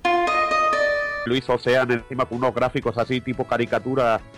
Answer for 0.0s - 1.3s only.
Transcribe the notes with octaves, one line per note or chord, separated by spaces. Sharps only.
F4
D#5
D#5
D5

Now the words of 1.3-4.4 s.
lo hizo Ocean encima con unos gráficos así tipo caricatura